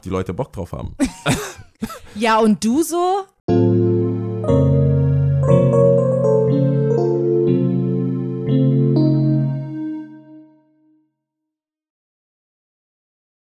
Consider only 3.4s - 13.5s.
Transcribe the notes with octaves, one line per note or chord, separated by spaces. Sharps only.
A2 F#3 A3 C4 F4 A4
D#5
F2 C#3 A3 C4 A#4 C#5
C5
C3 F3 A#3 A#4 C#5
A#4 C#5
C5
C#5
A4 C5
C#3 A3 C#4
A#4
F4 A4
C3 F#3 C4
C#3 A3 C4
D#4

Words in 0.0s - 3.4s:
die Leute Bock drauf haben. Ja, und du so?